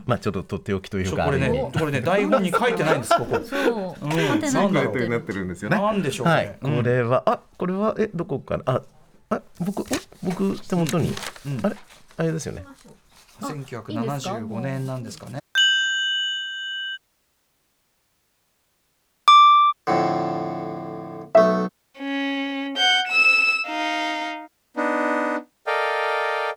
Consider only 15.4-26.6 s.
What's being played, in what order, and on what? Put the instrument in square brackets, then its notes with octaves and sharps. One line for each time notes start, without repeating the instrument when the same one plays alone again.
[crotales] G6 F#7
[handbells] D6
[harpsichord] F2 A2 D3
[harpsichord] B1 A3 [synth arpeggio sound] E5
[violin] C#4
F#5 G6
E6 E7
D#4 F5
[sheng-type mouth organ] B3 D4 D#4
A4 A#4 D5 D#5 F5 G5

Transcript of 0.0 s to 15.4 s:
まあちょっととっておきというか。これね、これね台本に書いてないんですここ。そう。うん、なんだろうなってるんですよね。なんでしょう、ね、はい。これはあこれはえどこからああ僕僕手元に、うん、あれあれですよね 1975年なんですかね。